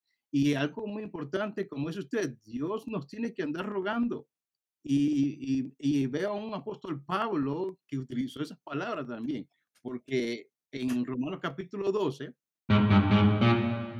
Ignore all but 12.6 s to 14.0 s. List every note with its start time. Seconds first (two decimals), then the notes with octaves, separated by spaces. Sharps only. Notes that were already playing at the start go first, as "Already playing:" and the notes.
12.70 G#2
12.90 G2
13.11 G#2
13.41 A#2